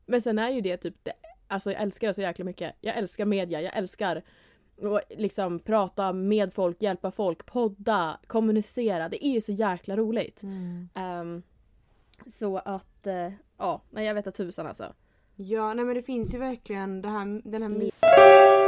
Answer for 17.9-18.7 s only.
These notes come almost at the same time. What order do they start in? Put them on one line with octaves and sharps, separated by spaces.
E5 F5 C#5 G4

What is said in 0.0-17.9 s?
Men sen är ju det typ det, alltså jag älskar det så jäkla mycket. Jag älskar media, jag älskar att liksom prata med folk, hjälpa folk, podda, kommunicera. Det är ju så jäkla roligt. Mm. Ehm, så att, eh, ja, nej jag vet att tusan alltså. Ja, nej men det finns ju verkligen här, den här Livet.